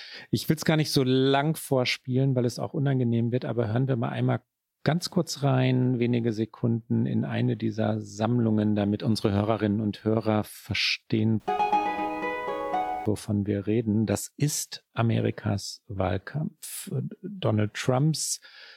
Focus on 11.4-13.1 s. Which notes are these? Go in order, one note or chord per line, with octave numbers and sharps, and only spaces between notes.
G#4 F#5
G#5
D#4 G#5
B4
D#4
B4
G#4 C#5
D#4 F#5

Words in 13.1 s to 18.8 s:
wovon wir reden. Das ist Amerikas Wahlkampf. Donald Trumps